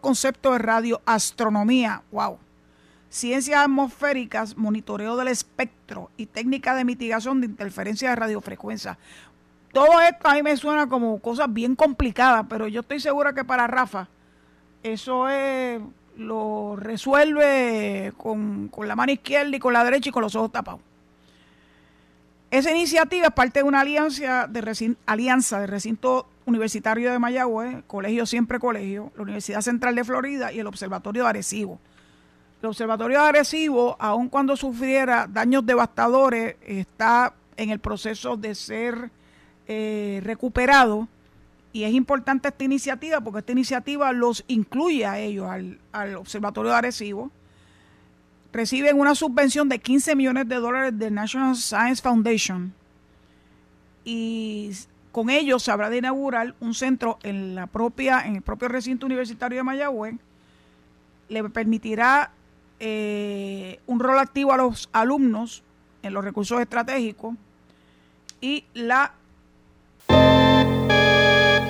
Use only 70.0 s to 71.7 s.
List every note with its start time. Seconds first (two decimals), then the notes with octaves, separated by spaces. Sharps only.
70.09 F1 C4 D#5 A5
70.90 G#4 D5 G#5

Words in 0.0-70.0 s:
conceptos de radioastronomía. ¡Wow! ciencias atmosféricas, monitoreo del espectro y técnica de mitigación de interferencia de radiofrecuencia. Todo esto a mí me suena como cosas bien complicadas, pero yo estoy segura que para Rafa eso es, lo resuelve con, la mano izquierda y con la derecha y con los ojos tapados. Esa iniciativa es parte de una alianza de, alianza de recinto universitario de Mayagüez, Colegio Siempre Colegio, la Universidad Central de Florida y el Observatorio de Arecibo el observatorio agresivo, aun cuando sufriera daños devastadores, está en el proceso de ser eh, recuperado. Y es importante esta iniciativa porque esta iniciativa los incluye a ellos, al, al observatorio agresivo. Reciben una subvención de 15 millones de dólares de National Science Foundation. Y con ellos se habrá de inaugurar un centro en la propia, en el propio recinto universitario de Mayagüez. Le permitirá eh, un rol activo a los alumnos en los recursos estratégicos y la